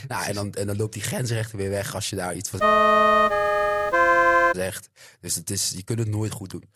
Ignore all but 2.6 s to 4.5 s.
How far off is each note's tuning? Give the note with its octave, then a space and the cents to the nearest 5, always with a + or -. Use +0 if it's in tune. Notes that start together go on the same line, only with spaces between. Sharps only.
A3 -35 D#5 +0
G#4 +0 D#5 -35
F4 -30 C5 -10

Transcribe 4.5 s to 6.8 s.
zegt. Dus het is, je kunt het nooit goed doen.